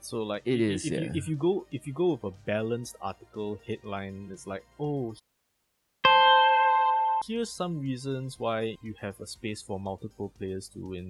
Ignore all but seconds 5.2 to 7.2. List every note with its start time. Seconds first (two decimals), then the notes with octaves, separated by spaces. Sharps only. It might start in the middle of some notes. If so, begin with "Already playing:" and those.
6.05 C5 A5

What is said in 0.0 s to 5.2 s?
So like It if, is, if yeah. you if you go if you go with a balanced article headline, it's like, oh,